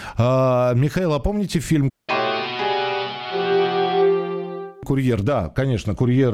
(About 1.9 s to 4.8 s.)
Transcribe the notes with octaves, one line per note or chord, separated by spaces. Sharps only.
A2 F#4 G4 C#5 D#5 C6
G3 G#4
F3 G4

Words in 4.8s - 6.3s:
«Курьер»? Да, конечно, «Курьер»,